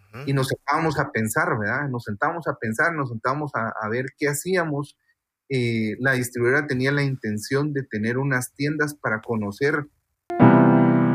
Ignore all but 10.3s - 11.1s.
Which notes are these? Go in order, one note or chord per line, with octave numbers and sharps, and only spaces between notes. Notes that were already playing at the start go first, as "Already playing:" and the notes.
Already playing: F4
C3 E3 G3 B3